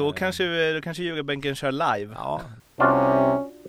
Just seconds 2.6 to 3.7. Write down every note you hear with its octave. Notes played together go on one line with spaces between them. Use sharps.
C2 C3 C#4 D4 F4 F#4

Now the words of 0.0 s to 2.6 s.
då Det- kanske, då kanske Ljugarbänken kör live. Ja,